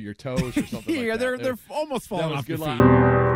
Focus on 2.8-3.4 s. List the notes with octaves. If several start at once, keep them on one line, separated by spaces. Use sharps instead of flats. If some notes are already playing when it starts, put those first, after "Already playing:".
Already playing: E2 B2 G3 C4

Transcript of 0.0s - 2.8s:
your toes or something. yeah, like they're that. they're almost falling off good line.